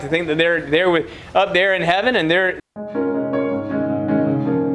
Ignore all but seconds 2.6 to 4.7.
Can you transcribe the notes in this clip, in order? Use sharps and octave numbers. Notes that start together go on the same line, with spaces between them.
G#3
C#4 F4 A#4 C#5
G#3
C#4 F4 A#4 C#5
G#2
D#3 G#3 C#4
G#2
D#3 G#3 C#4
C#3
F3 A#3 C#4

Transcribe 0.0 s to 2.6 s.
to think that they're they're with up there in heaven and they're